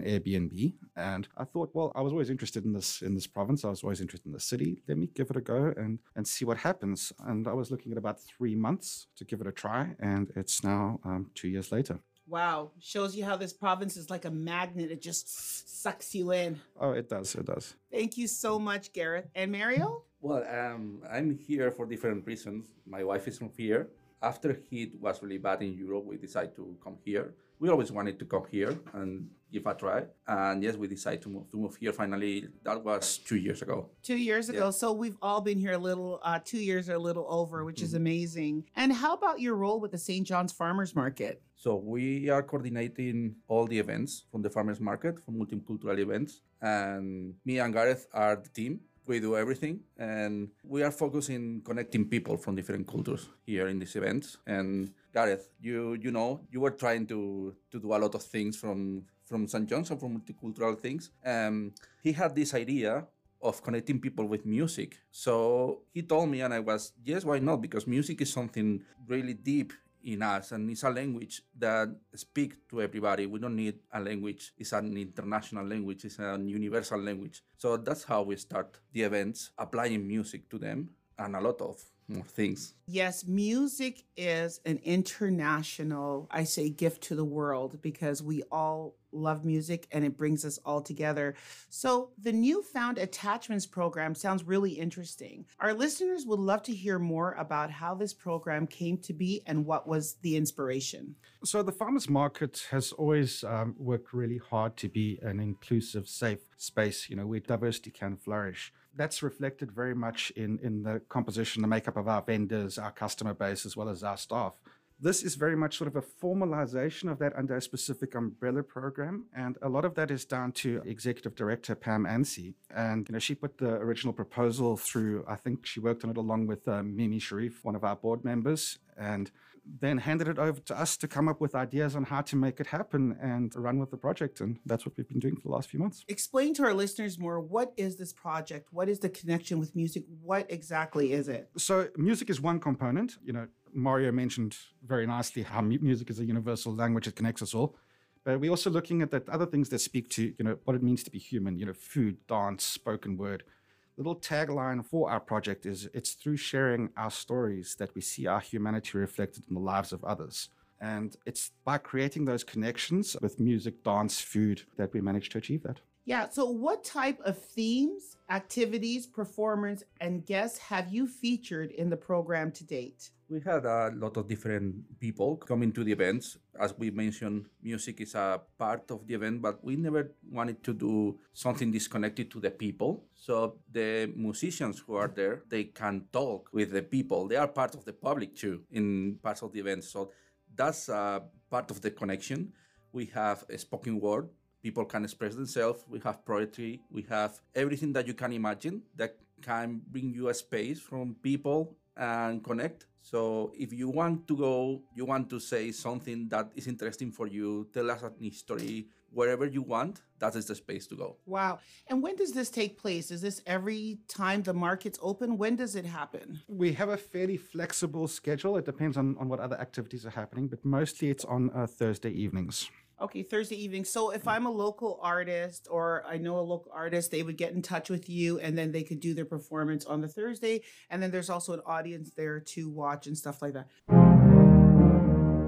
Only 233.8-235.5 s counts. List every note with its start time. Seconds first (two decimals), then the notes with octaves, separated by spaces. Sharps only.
233.89 C2 C3 F3 G#3
234.18 D#2 D#3 G3
234.46 D#2
234.75 D#2 D3 F3
235.03 D#2 D#3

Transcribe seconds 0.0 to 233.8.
Airbnb. And I thought, well, I was always interested in this in this province. I was always interested in the city. Let me give it a go and and see what happens. And I was looking at about three months to give it a try, and it's now um, two years later. Wow. Shows you how this province is like a magnet. It just sucks you in. Oh, it does. It does. Thank you so much, Gareth. And Mario? Well, um, I'm here for different reasons. My wife is from here. After heat was really bad in Europe, we decided to come here we always wanted to come here and give a try. And yes, we decided to move to move here. Finally, that was two years ago. Two years ago. Yeah. So we've all been here a little. Uh, two years or a little over, which mm-hmm. is amazing. And how about your role with the St. John's Farmers Market? So we are coordinating all the events from the farmers market, from multicultural events, and me and Gareth are the team we do everything and we are focusing connecting people from different cultures here in these events. And gareth you you know you were trying to to do a lot of things from from st john's and from multicultural things. Um, he had this idea of connecting people with music. So he told me and i was yes why not? Because music is something really deep in us and it's a language that speaks to everybody. We don't need a language it's an international language it's a universal language. So that's how we start the events applying music to them and a lot of more things. Yes, music is an international, I say, gift to the world because we all love music and it brings us all together. So, the newfound attachments program sounds really interesting. Our listeners would love to hear more about how this program came to be and what was the inspiration. So, the farmers market has always um, worked really hard to be an inclusive, safe space, you know, where diversity can flourish. That's reflected very much in, in the composition, the makeup of our vendors, our customer base, as well as our staff. This is very much sort of a formalization of that under a specific umbrella program. And a lot of that is down to Executive Director Pam Ansey. And, you know, she put the original proposal through, I think she worked on it along with uh, Mimi Sharif, one of our board members and then handed it over to us to come up with ideas on how to make it happen and run with the project. And that's what we've been doing for the last few months. Explain to our listeners more what is this project? What is the connection with music? What exactly is it? So, music is one component. You know, Mario mentioned very nicely how music is a universal language, it connects us all. But we're also looking at the other things that speak to, you know, what it means to be human, you know, food, dance, spoken word little tagline for our project is it's through sharing our stories that we see our humanity reflected in the lives of others. And it's by creating those connections with music, dance, food that we manage to achieve that. Yeah. So, what type of themes, activities, performers, and guests have you featured in the program to date? We had a lot of different people coming to the events. As we mentioned, music is a part of the event, but we never wanted to do something disconnected to the people. So the musicians who are there, they can talk with the people. They are part of the public too in parts of the event. So that's a part of the connection. We have a spoken word. People can express themselves. We have poetry. We have everything that you can imagine that can bring you a space from people and connect. So if you want to go, you want to say something that is interesting for you, tell us a history, wherever you want, that is the space to go. Wow. And when does this take place? Is this every time the market's open? When does it happen? We have a fairly flexible schedule. It depends on, on what other activities are happening, but mostly it's on uh, Thursday evenings. Okay, Thursday evening. So if I'm a local artist or I know a local artist, they would get in touch with you and then they could do their performance on the Thursday. And then there's also an audience there to watch and stuff like that.